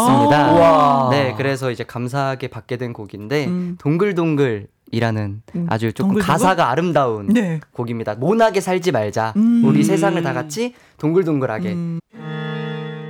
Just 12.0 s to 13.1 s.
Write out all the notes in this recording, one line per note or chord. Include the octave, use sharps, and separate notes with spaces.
D#3 A3